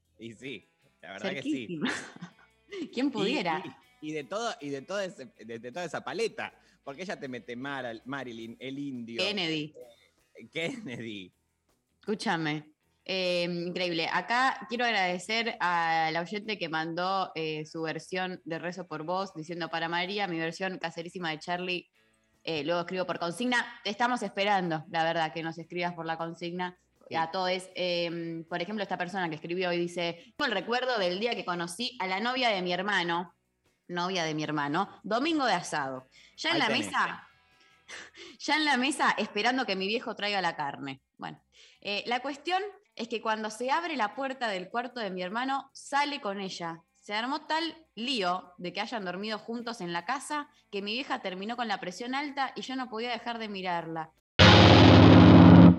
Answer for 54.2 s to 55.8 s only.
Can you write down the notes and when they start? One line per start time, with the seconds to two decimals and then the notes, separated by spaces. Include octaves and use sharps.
54.40 F2 G#2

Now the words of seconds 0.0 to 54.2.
y sí, la verdad que sí. ¿Quién pudiera? Y, y- y de todo, y de toda, ese- de, de toda esa paleta, porque ella te mete Mar- Marilyn, el indio. Kennedy. eh, Kennedy. Escúchame. Eh, increíble. Acá quiero agradecer a la oyente que mandó eh, su versión de Rezo por Vos, diciendo para María, mi versión caserísima de Charlie. eh, luego escribo por consigna. Te estamos esperando, la verdad, que nos escribas por la consigna. A todos. Eh, por ejemplo, esta persona que escribió hoy dice: Tengo el recuerdo del día que conocí a la novia de mi hermano, novia de mi hermano, domingo de asado. Ya en Ahí la tenés. mesa, ya en la mesa esperando que mi viejo traiga la carne. Bueno, eh, la cuestión es que cuando se abre la puerta del cuarto de mi hermano, sale con ella. Se armó tal lío de que hayan dormido juntos en la casa que mi vieja terminó con la presión alta y yo no podía dejar de mirarla.